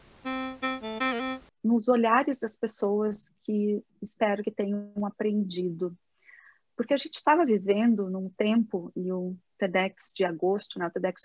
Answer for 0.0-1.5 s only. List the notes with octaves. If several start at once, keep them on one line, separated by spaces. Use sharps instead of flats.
C4
C4
A3
C4
A#3
C4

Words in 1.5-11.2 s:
nos olhares das pessoas que espero que tenham aprendido. Porque a gente estava vivendo num tempo, e o TEDx de agosto, né, o TEDx